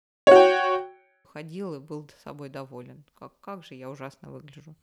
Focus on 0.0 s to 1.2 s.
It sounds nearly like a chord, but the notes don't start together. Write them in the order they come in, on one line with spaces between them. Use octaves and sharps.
C#5 F#4 G5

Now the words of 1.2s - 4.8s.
ходил и был собой доволен, как, как же я ужасно выгляжу.